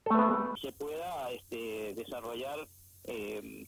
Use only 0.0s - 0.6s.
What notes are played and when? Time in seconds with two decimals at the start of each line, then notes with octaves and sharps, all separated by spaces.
0.06 A4
0.10 A3
0.15 B4
0.19 B3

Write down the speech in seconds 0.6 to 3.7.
se pueda este, desarrollar eh,